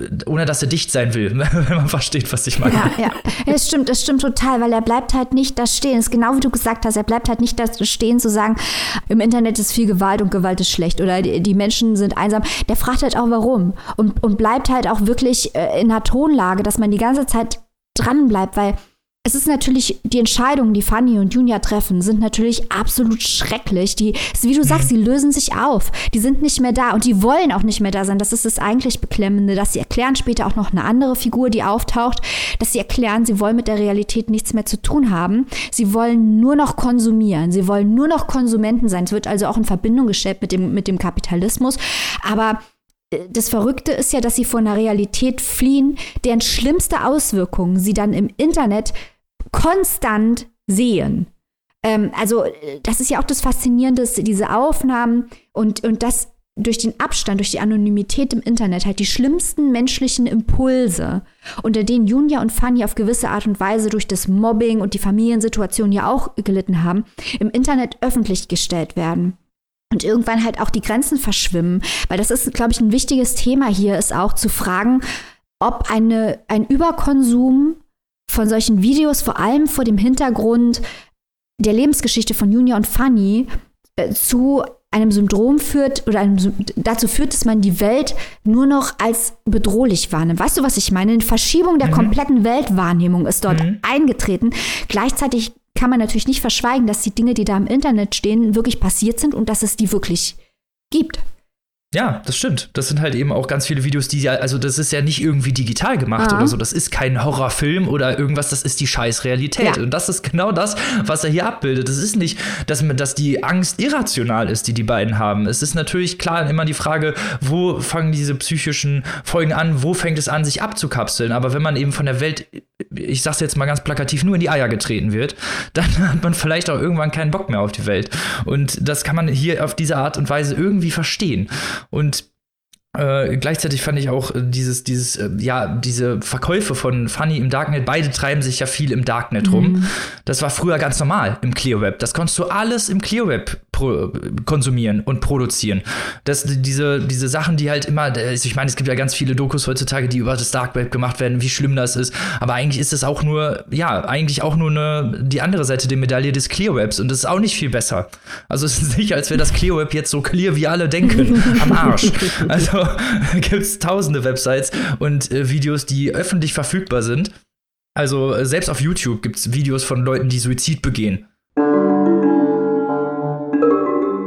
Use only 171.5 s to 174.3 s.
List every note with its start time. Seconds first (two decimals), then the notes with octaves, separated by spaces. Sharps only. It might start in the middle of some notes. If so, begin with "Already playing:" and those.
171.57 D3 D4
171.73 G3 F#4
171.89 D3 D4
172.06 G3 E4
172.22 C#4 D4
172.38 D3
172.56 C#4
172.72 C#4
172.88 D3
173.04 D3
173.21 D3
173.37 D3
173.53 C#4 D4
173.62 A#4
173.70 G3 G4
173.86 C#4 F#4
174.02 G3 G4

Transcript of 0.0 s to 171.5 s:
ohne dass er dicht sein will, wenn man versteht, was ich meine. Ja, ja. Es stimmt, es stimmt total, weil er bleibt halt nicht da stehen. Es ist genau wie du gesagt hast, er bleibt halt nicht da stehen zu sagen, im Internet ist viel Gewalt und Gewalt ist schlecht oder die, die Menschen sind einsam. Der fragt halt auch warum und, und bleibt halt auch wirklich äh, in einer Tonlage, dass man die ganze Zeit dran bleibt, weil es ist natürlich, die Entscheidungen, die Fanny und Junia treffen, sind natürlich absolut schrecklich. Die, wie du sagst, die lösen sich auf. Die sind nicht mehr da und die wollen auch nicht mehr da sein. Das ist das eigentlich Beklemmende, dass sie erklären später auch noch eine andere Figur, die auftaucht, dass sie erklären, sie wollen mit der Realität nichts mehr zu tun haben. Sie wollen nur noch konsumieren. Sie wollen nur noch Konsumenten sein. Es wird also auch in Verbindung gestellt mit dem, mit dem Kapitalismus. Aber das Verrückte ist ja, dass sie vor einer Realität fliehen, deren schlimmste Auswirkungen sie dann im Internet konstant sehen. Ähm, also, das ist ja auch das Faszinierende, diese Aufnahmen und, und das durch den Abstand, durch die Anonymität im Internet halt die schlimmsten menschlichen Impulse, unter denen Junia und Fanny auf gewisse Art und Weise durch das Mobbing und die Familiensituation ja auch gelitten haben, im Internet öffentlich gestellt werden und irgendwann halt auch die Grenzen verschwimmen. Weil das ist, glaube ich, ein wichtiges Thema hier, ist auch zu fragen, ob eine, ein Überkonsum von solchen Videos, vor allem vor dem Hintergrund der Lebensgeschichte von Junior und Fanny, äh, zu einem Syndrom führt oder einem, dazu führt, dass man die Welt nur noch als bedrohlich wahrnimmt. Weißt du, was ich meine? Eine Verschiebung der mhm. kompletten Weltwahrnehmung ist dort mhm. eingetreten. Gleichzeitig kann man natürlich nicht verschweigen, dass die Dinge, die da im Internet stehen, wirklich passiert sind und dass es die wirklich gibt. Ja, das stimmt. Das sind halt eben auch ganz viele Videos, die ja, also das ist ja nicht irgendwie digital gemacht ah. oder so. Das ist kein Horrorfilm oder irgendwas, das ist die scheiß Realität. Ja. Und das ist genau das, was er hier abbildet. Das ist nicht, dass, dass die Angst irrational ist, die die beiden haben. Es ist natürlich klar immer die Frage, wo fangen diese psychischen Folgen an, wo fängt es an, sich abzukapseln. Aber wenn man eben von der Welt, ich sag's jetzt mal ganz plakativ, nur in die Eier getreten wird, dann hat man vielleicht auch irgendwann keinen Bock mehr auf die Welt. Und das kann man hier auf diese Art und Weise irgendwie verstehen. Und äh, gleichzeitig fand ich auch äh, dieses, dieses, äh, ja, diese Verkäufe von Funny im Darknet, beide treiben sich ja viel im Darknet rum. Mhm. Das war früher ganz normal im Clearweb. Das konntest du alles im Clearweb konsumieren und produzieren. Das, diese, diese Sachen, die halt immer, also ich meine, es gibt ja ganz viele Dokus heutzutage, die über das Dark Web gemacht werden, wie schlimm das ist. Aber eigentlich ist es auch nur, ja, eigentlich auch nur eine, die andere Seite der Medaille des Clear Webs und das ist auch nicht viel besser. Also es ist nicht, als wäre das Clear Web jetzt so clear, wie alle denken, am Arsch. Also gibt es tausende Websites und äh, Videos, die öffentlich verfügbar sind. Also selbst auf YouTube gibt es Videos von Leuten, die Suizid begehen